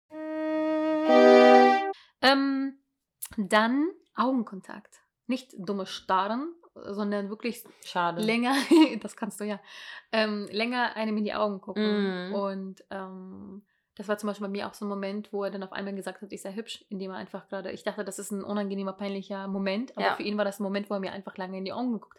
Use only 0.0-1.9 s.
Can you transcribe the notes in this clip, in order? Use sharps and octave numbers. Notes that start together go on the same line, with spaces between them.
D#4
B3 G4 D#5